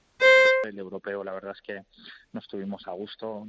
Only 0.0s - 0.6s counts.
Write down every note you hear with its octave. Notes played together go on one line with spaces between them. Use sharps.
C5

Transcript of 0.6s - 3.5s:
El europeo, la verdad es que no estuvimos a gusto.